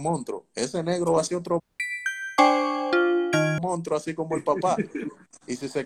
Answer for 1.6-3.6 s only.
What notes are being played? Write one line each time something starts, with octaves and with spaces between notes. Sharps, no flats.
B6 D7
G6
D4 C5 G5 G#5 C#6 D6
F4
D#3 F6 G#6 D7